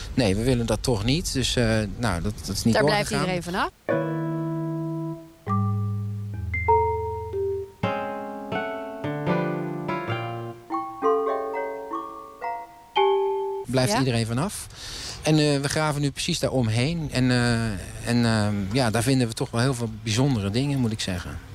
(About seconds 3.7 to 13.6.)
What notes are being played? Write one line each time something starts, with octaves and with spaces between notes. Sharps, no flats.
D#3 A#3 E4 B4 C#5 D5
G#2 G3 D6
E2
C7
A4 A#5
G4
G#3 C4 C#4 C5
A3 F#5
D3
F3 G3 D4 B4
E4 F4 C#5
A#2 F5 G5
E4 G5 C#6
C#4 F4 G4 A4 F5 C6
G4 G#4 C#5 D#5 E5 G5
C#5 F#5 A#5
E4 C#6 D6
B4 F5 F#5 A#5
G4 G#5 A5 G7